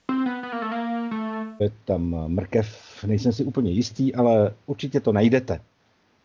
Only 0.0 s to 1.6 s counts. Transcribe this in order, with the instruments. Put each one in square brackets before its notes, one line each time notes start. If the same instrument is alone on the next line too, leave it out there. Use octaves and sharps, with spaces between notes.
[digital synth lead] C4
B3
B3
A#3
A3
A#3
A3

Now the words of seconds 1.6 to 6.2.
je tam mrkev, nejsem si úplně jistý, ale určitě to najdete.